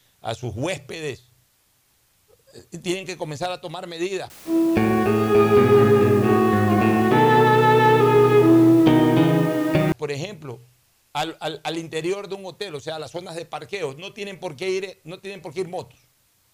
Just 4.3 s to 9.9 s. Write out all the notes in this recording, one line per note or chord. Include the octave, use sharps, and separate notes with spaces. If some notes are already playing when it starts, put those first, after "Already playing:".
E4
A2 F#4
A2 G#4
A2
G#2 B2
A2 C#3
G#2 B2
A2 F#4
G#2
F#4
A2
B2 D#3 A4
G#4
E4
B2 D#3 D#4
C#3 E3
D#3 F#3